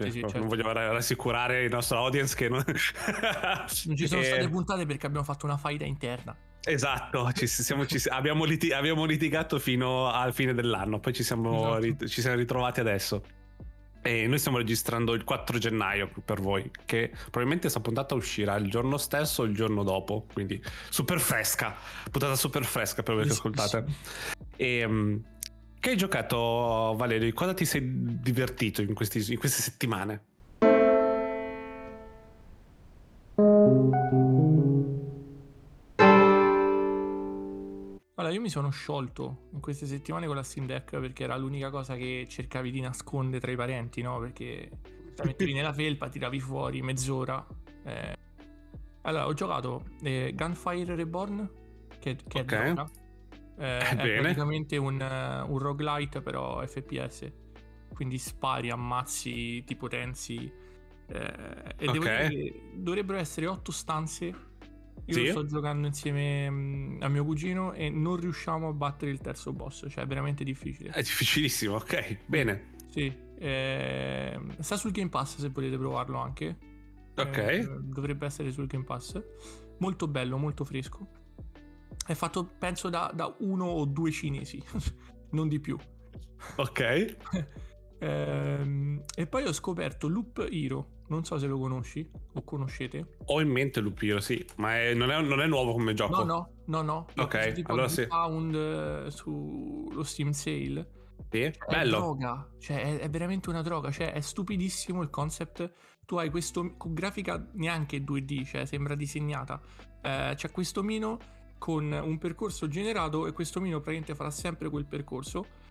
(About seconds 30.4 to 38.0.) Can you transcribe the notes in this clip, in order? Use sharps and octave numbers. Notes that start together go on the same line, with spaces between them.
A3 C4
G#3
C3
F#5
C3
D#3
C#3
G3 D4 A4 C5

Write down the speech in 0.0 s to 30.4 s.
Sì, sì, certo. Non voglio rassicurare il nostro audience che non... non ci sono e... state puntate perché abbiamo fatto una faida interna. Esatto, ci siamo, ci, abbiamo, lit- abbiamo, litigato fino al fine dell'anno, poi ci siamo, esatto. rit- ci siamo ritrovati adesso. E noi stiamo registrando il 4 gennaio per voi, che probabilmente questa puntata uscirà il giorno stesso o il giorno dopo, quindi super fresca, puntata super fresca per voi che ascoltate. E, um, che hai giocato Valerio? Cosa ti sei divertito in, questi, in queste settimane?